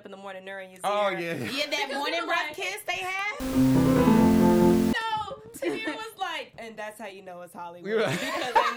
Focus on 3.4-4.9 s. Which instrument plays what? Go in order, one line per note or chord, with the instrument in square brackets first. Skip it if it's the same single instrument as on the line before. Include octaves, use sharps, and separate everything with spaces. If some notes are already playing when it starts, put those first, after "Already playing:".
Already playing: [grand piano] C4
C3
E3 D4
C4
E3 B3
A3
F2
F3
F2